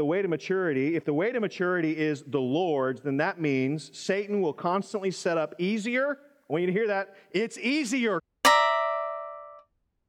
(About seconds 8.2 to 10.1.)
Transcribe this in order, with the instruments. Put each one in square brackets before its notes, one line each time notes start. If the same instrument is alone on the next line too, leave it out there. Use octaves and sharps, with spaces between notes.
[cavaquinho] D5 E5 A#5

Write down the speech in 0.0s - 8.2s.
the way to maturity, if the way to maturity is the Lord's, then that means Satan will constantly set up easier. I want you to hear that. It's easier